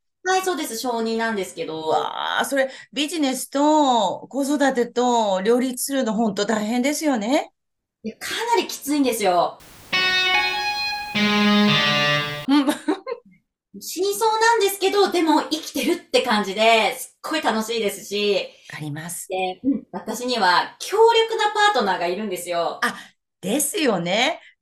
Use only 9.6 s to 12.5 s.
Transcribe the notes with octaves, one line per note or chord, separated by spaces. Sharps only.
F#4
G#5
G#3
D3